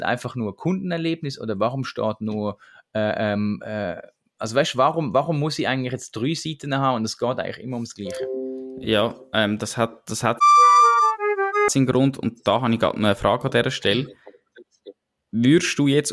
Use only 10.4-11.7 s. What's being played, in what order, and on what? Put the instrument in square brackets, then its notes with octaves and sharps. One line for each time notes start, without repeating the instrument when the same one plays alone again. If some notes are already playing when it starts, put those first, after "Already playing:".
Already playing: [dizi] D6
[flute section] B4
A#4
A4
G#4
G4
[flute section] G#4 [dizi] D#6